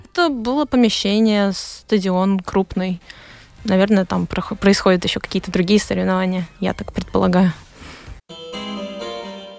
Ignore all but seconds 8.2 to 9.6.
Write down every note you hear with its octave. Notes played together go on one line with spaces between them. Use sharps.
E3
G#3 C4 E4 G#4
G3
A#3 C#4 F4 A#4
G3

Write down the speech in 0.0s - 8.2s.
Это было помещение, стадион крупный. Наверное, там происходят еще какие-то другие соревнования, я так предполагаю.